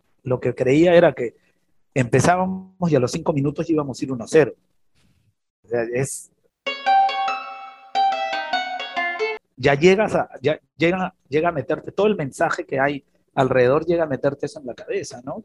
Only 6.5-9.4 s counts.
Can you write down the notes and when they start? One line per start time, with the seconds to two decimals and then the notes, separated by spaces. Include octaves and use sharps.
6.67 C#5
6.86 G5
7.09 C#5
7.28 E6
7.95 G5
8.12 E5
8.33 D#4
8.53 F#5
8.79 C#5
8.96 F4
9.19 A4